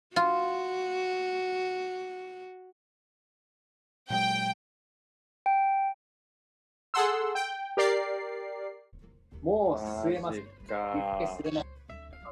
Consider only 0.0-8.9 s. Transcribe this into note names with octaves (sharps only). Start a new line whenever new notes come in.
F4 F#4
A#2 F#3 G#3 G5
G5
G#4 A4 F#5 C6 E6
G5
G4 A#4 D5 C7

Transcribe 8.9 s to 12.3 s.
う、もう吸えます。吸えます。